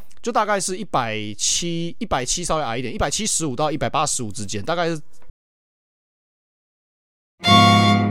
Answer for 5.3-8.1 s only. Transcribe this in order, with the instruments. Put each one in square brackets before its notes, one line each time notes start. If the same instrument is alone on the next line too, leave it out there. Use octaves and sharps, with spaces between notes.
[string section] G#2 B2 F3 [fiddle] F5 C#6